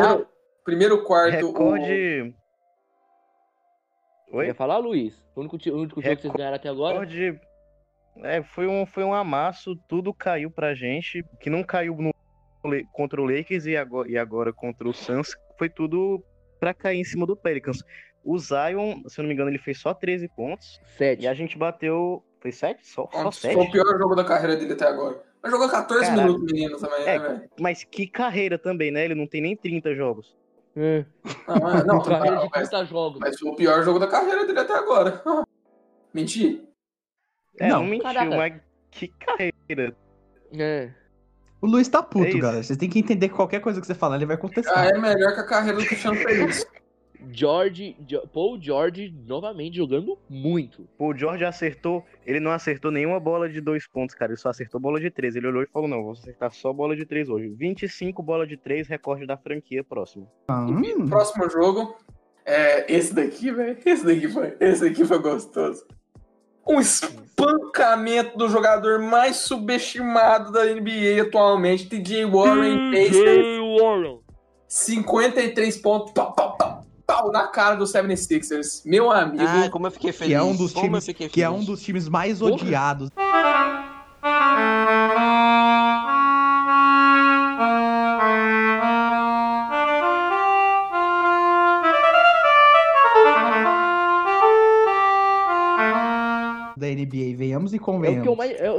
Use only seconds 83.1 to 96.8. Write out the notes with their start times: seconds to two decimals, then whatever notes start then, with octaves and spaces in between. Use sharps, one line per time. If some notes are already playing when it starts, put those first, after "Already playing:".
83.18 G4
83.33 E4
83.43 D4
83.54 C#4
84.24 D4
84.40 C#4
84.55 A3
84.85 A3
85.08 A3
85.15 A#3
86.06 C#4
86.67 C#4
87.59 A#3
88.19 A3
88.80 A#3
89.10 A#3
89.71 D4
89.86 D4
90.02 F4
90.31 G4
90.93 F4
91.23 F4
91.83 E4
91.93 D5
92.03 E5
92.14 F5
92.24 F5
92.34 E5
92.43 D5
92.74 E5
92.95 C#5
93.04 A#4
93.15 A4
93.25 D4
93.36 A3
93.43 A#3
93.50 A3
93.65 F4
94.25 G4
94.42 A4
94.87 G4
95.48 F4
95.77 A3
95.93 A#3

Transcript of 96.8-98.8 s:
da NBA. Venhamos e É o convenhamos. que eu mais. Eu,